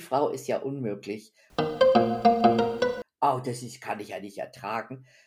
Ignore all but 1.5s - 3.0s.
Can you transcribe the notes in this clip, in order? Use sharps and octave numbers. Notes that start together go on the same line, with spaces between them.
D#3
C5
A#2
A#3
A#2
A#4
B4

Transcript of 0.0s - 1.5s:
Frau ist ja unmöglich.